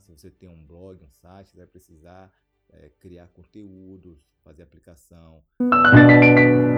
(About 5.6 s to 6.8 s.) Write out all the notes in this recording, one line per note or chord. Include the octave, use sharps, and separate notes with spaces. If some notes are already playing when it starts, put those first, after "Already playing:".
Already playing: B3
E6
F#6
B2 B3 D4 A6
B6
D7
B6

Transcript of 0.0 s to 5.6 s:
Se você tem um blog, um site, vai precisar é, criar conteúdos, fazer aplicação